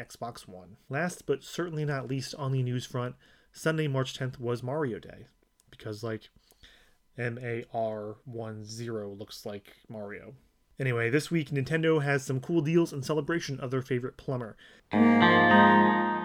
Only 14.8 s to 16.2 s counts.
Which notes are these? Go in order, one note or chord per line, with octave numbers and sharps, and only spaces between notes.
G#2 A#3
F3
G#3 D#4